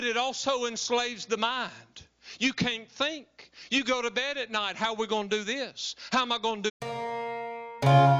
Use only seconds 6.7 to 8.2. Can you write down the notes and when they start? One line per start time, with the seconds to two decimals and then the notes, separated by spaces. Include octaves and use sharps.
6.82 A#3
7.82 C#3 F4